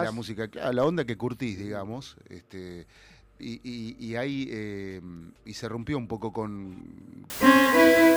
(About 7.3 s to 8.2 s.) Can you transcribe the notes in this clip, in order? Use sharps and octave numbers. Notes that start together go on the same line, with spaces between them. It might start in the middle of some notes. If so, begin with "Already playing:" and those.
C4 C#4
E4 B4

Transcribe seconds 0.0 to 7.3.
la música, la onda que curtís, digamos, este y, y, y ahí eh, y se rompió un poco con